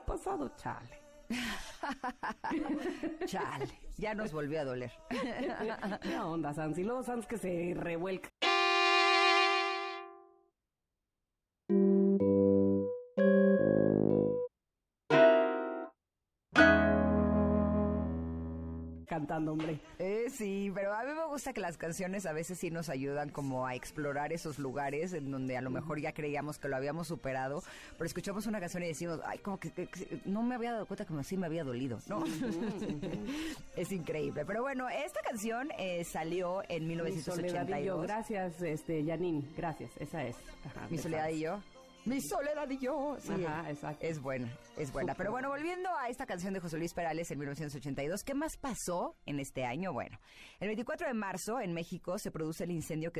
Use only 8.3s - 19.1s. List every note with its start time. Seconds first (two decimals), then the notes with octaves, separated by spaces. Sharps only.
8.42 F4 G4
11.70 G3 F4
12.20 G2 B4
13.18 G3 C5 C#5 G#6
13.59 G#1
14.10 B4
15.10 C4 D#4 E4 F#4 G4 A#4
16.56 E2 G#3 B3 C#4 D#4 E5 F#6